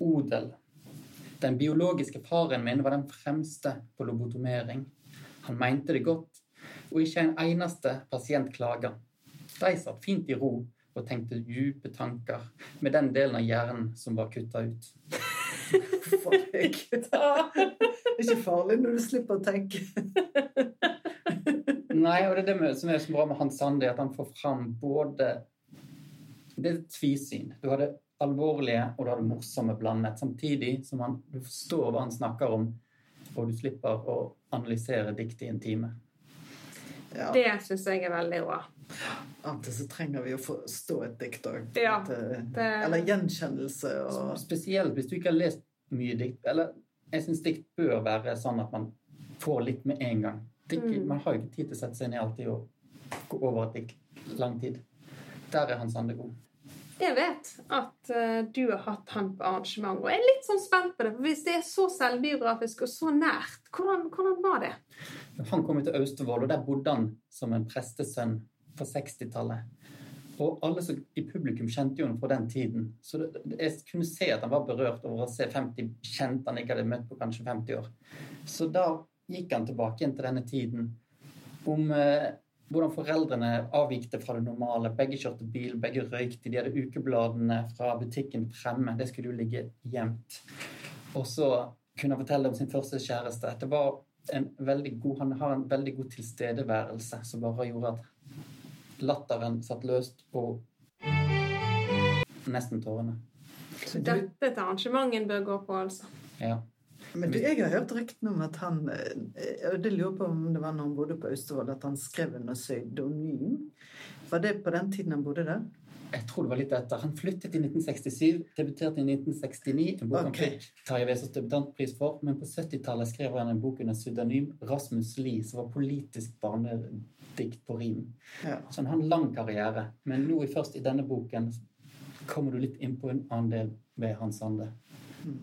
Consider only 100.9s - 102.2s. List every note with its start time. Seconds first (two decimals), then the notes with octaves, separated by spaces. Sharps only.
101.01 F#2 D3 F#3 A4
101.30 G2 F#3 G4
101.58 A2 F#3 A4
101.87 G2 D3 G3 B4